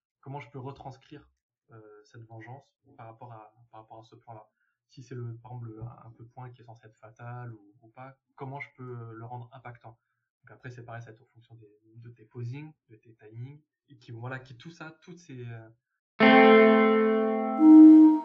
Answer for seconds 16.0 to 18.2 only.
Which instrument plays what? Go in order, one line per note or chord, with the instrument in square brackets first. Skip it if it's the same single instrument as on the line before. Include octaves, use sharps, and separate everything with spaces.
[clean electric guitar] A3 C4
[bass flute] D#4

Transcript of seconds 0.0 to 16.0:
comment je peux retranscrire cette vengeance par rapport à, par rapport à ce plan-là? Si c'est le par exemple un peu point qui est censé être fatal ou, pas, comment je peux le rendre impactant? Donc après c'est pareil, c'est en fonction de tes posings, de tes timings, et qui voilà, qui tout ça, toutes ces euh,